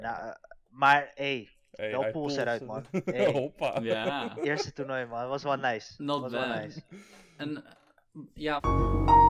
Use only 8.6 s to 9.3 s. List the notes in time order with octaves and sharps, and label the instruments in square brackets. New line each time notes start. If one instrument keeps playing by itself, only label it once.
[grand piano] F#1 C#6
F#1
D#3
A#5